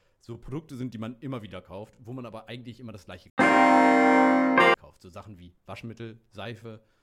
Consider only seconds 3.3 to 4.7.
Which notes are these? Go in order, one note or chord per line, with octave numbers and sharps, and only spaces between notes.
D#3 G3 C4 F4 A#4
F3 A#3 G4 C5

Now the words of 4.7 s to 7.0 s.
kauft. So Sachen wie Waschmittel, Seife